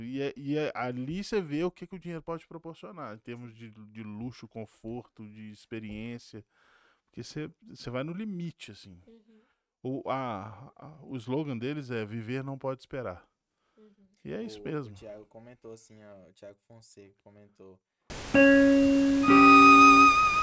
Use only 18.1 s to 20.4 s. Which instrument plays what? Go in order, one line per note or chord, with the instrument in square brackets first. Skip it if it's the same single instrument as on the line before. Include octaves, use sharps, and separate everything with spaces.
[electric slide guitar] C#4 C#5
[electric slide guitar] C#4 G4 [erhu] D#6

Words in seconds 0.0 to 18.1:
E, é- e é- ali você vê o que, que o dinheiro pode proporcionar, em termos de, de luxo, conforto, de experiência. Porque você, você vai no limite, assim. Uhum. O, a, a- o slogan deles é viver não pode esperar. Uhum. E é isso O- mesmo. O Thiago comentou assim, ó. O Thiago Fonseca comentou.